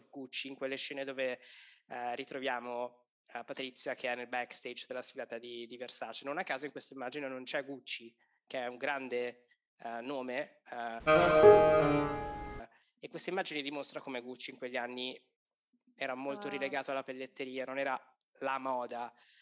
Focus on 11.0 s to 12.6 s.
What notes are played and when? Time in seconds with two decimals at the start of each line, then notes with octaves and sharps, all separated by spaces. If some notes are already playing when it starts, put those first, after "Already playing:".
11.07 D#3
11.16 F3
11.26 D#3
11.43 G#4
11.80 D3